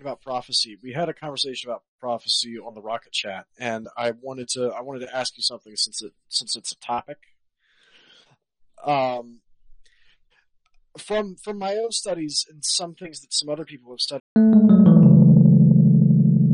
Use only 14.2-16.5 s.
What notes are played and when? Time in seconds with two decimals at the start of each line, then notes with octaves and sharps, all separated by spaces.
14.36 A3
14.53 G#3
14.69 F#3
14.86 E3
15.03 C#3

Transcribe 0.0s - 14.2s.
about prophecy. We had a conversation about prophecy on the Rocket Chat, and I wanted to I wanted to ask you something since it since it's a topic. Um, from from my own studies and some things that some other people have said